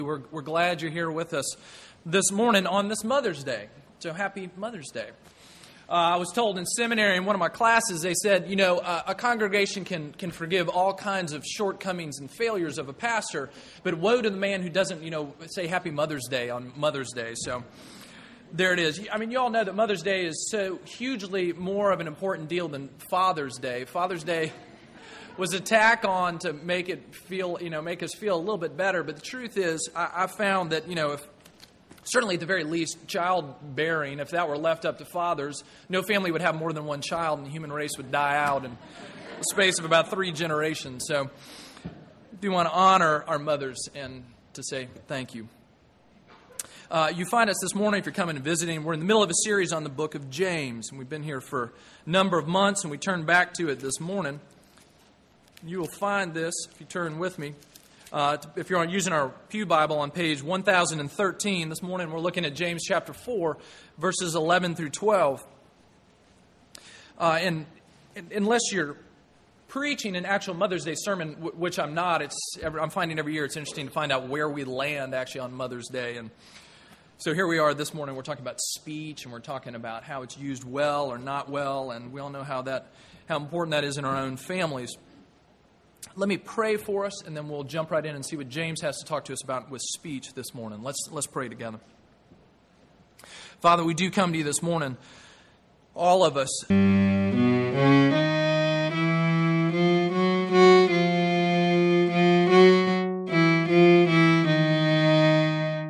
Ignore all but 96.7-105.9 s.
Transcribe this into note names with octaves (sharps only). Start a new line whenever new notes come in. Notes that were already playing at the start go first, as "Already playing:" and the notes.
Already playing: G2 G3
B2 B3
C#3 C#4
D#3 D#4
E3 E4
F3 F4
F#3 F#4
F#3 F#4
F3 F4
F3 F4
F#3 F#4
E3 E4
F3 F4
E3 E4
D#3 D#4